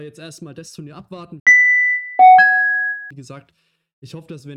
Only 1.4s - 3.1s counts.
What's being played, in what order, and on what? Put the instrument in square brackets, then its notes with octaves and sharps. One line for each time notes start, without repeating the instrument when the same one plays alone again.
[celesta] B6
F#5
G#6